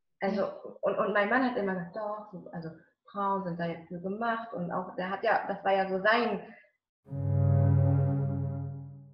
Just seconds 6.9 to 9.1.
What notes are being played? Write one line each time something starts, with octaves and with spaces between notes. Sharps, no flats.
G2 C#3